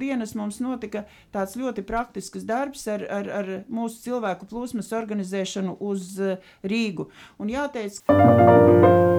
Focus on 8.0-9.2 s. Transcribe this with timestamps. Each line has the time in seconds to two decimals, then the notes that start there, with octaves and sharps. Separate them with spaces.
8.09 G2 D5
8.19 F5
8.24 A#2 D5
8.38 F3 F5
8.47 A#4 D5
8.53 G2
8.67 F3
8.82 F3 C5 F5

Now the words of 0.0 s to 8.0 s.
dienas mums notika tāds ļoti praktisks darbs ar, ar, ar mūsu cilvēku plūsmas organizēšanu uz Rīgu. Un jāteic,